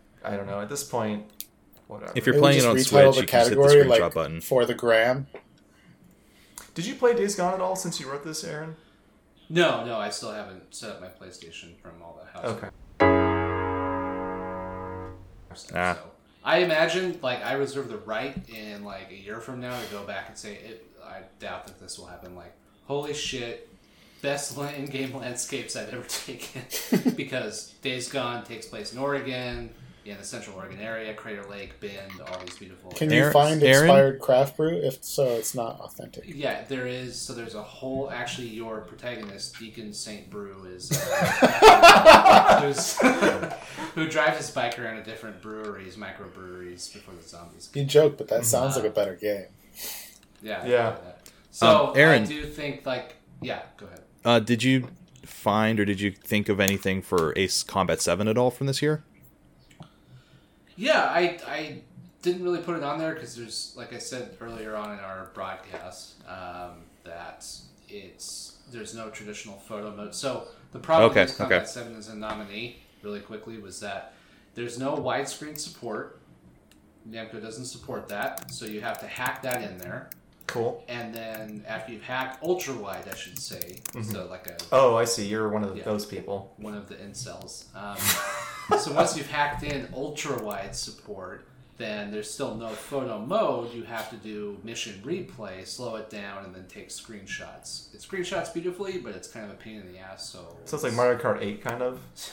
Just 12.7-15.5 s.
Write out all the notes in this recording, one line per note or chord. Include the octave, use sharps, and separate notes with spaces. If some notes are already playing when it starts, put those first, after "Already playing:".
F#2 E4 G#4 C#5 B6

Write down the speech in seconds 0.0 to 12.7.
I don't know. At this point, whatever. If you're Maybe playing it on retitle Switch, you can just hit the screenshot like button. for the gram. Did you play Days Gone at all since you wrote this, Aaron? No, no, I still haven't set up my PlayStation from all the house Okay.